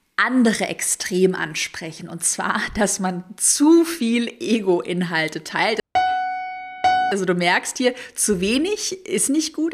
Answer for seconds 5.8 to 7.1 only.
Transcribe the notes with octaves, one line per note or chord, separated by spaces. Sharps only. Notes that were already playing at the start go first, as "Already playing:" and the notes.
F#5
F#5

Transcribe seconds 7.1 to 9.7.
Also du merkst hier, zu wenig ist nicht gut.